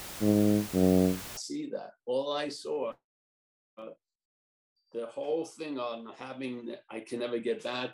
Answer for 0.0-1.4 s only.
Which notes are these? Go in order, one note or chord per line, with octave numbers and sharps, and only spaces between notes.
G#2
F#2